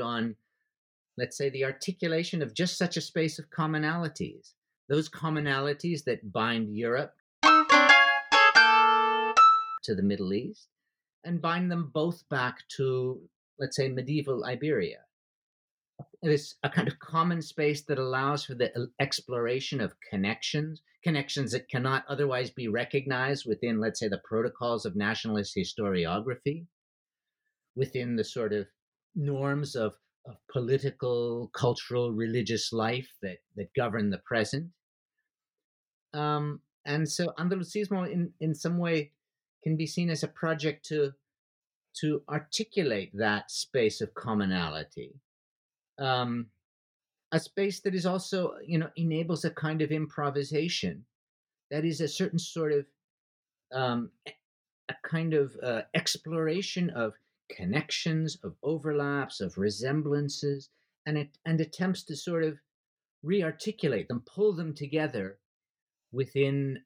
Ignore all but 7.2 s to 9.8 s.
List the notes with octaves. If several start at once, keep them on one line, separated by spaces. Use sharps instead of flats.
D#4 C#6 E6
C4 D4 C#5
C#5 F5 G#5
G#4 A4 C#5
A#3 A4 G6
E6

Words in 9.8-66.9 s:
to the Middle East and bind them both back to, let's say, medieval Iberia. It's a kind of common space that allows for the exploration of connections, connections that cannot otherwise be recognized within, let's say, the protocols of nationalist historiography, within the sort of norms of, of political, cultural, religious life that, that govern the present. Um, and so Andalusismo, in, in some way, can be seen as a project to, to articulate that space of commonality. Um, a space that is also, you know, enables a kind of improvisation that is a certain sort of um, a kind of uh, exploration of connections, of overlaps, of resemblances, and it, and attempts to sort of rearticulate them, pull them together within